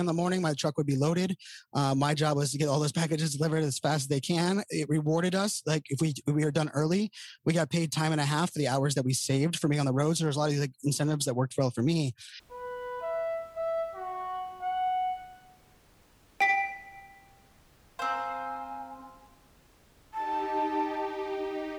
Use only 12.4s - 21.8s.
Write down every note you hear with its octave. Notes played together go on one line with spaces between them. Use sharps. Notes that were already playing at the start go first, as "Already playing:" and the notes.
B4
E5
E5
F#4
F#5
G5 B6
C4 C5 F5 G#5 A#5
D#4 G4 A5